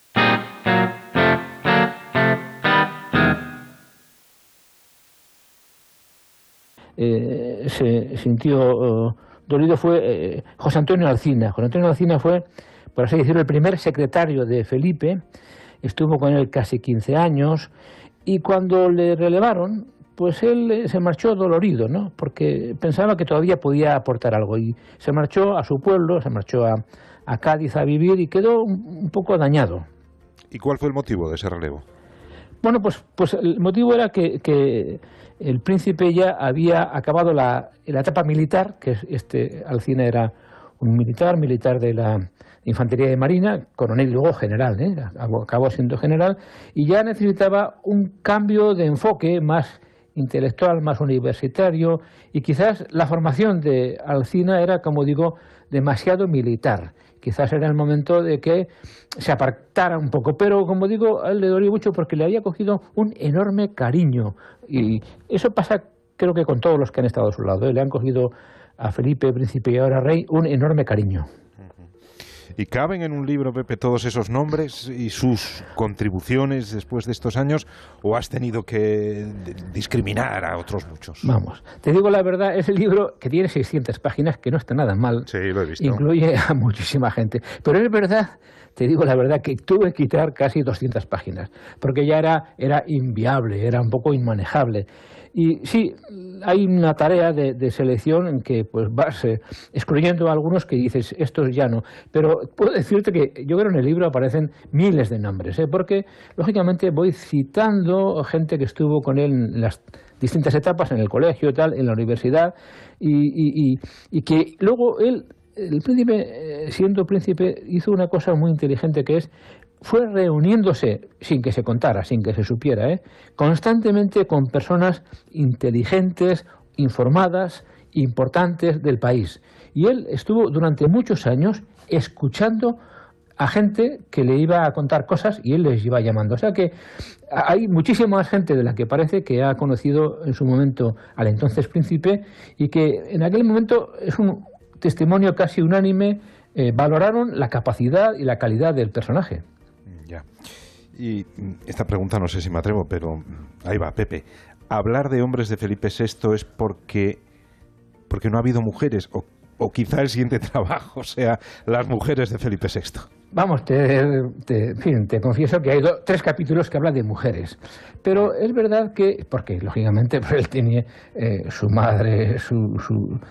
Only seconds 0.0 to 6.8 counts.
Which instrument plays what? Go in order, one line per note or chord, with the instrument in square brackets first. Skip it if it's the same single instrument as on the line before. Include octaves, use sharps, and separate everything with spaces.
[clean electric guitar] A#2 G3 C4 D#4 G#4
A#2 F#3 A#3
F2 C3 F3 A3 D4
D3 F#3 A#3 D4
C3 F3 A3
D#3 G3 B3
E2 C3 D#3 G#3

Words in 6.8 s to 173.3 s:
eh, se sintió dolido fue José Antonio Alcina. José Antonio Alcina fue, por así decirlo, el primer secretario de Felipe, estuvo con él casi 15 años, y cuando le relevaron, pues él se marchó dolorido, ¿no? Porque pensaba que todavía podía aportar algo y se marchó a su pueblo, se marchó a, Cádiz a vivir y quedó un, poco dañado. ¿Y cuál fue el motivo de ese relevo? Bueno, pues, pues el motivo era que, que el príncipe ya había acabado la, la etapa militar, que este Alcina era un militar, militar de la Infantería de Marina, coronel y luego general, ¿eh? acabó siendo general, y ya necesitaba un cambio de enfoque más intelectual, más universitario, y quizás la formación de Alcina era, como digo, demasiado militar. Quizás era el momento de que se apartara un poco, pero como digo, a él le dolió mucho porque le había cogido un enorme cariño, y eso pasa creo que con todos los que han estado a su lado, ¿eh? le han cogido a Felipe, príncipe y ahora rey, un enorme cariño. ¿Y caben en un libro, Pepe, todos esos nombres y sus contribuciones después de estos años? ¿O has tenido que discriminar a otros muchos? Vamos, te digo la verdad, es el libro que tiene 600 páginas, que no está nada mal. Sí, lo he visto. Incluye a muchísima gente. Pero es verdad, te digo la verdad, que tuve que quitar casi 200 páginas, porque ya era, era inviable, era un poco inmanejable. Y sí, hay una tarea de, de selección en que pues vas eh, excluyendo a algunos que dices, estos ya no. Pero puedo decirte que yo creo en el libro aparecen miles de nombres, ¿eh? porque lógicamente voy citando gente que estuvo con él en las distintas etapas, en el colegio tal, en la universidad, y, y que luego él, el príncipe, eh, siendo príncipe, hizo una cosa muy inteligente que es fue reuniéndose, sin que se contara, sin que se supiera, ¿eh? constantemente con personas inteligentes, informadas, importantes del país. Y él estuvo durante muchos años escuchando a gente que le iba a contar cosas y él les iba llamando. O sea que hay muchísima más gente de la que parece que ha conocido en su momento al entonces príncipe y que en aquel momento es un testimonio casi unánime, eh, valoraron la capacidad y la calidad del personaje. Ya. Y esta pregunta no sé si me atrevo, pero ahí va, Pepe. Hablar de hombres de Felipe VI es porque, porque no ha habido mujeres, o, o quizá el siguiente trabajo sea las mujeres de Felipe VI. Vamos, te, confieso que hay tres capítulos que hablan de mujeres. Pero es verdad que, porque lógicamente pues él tiene eh, su madre, su, su,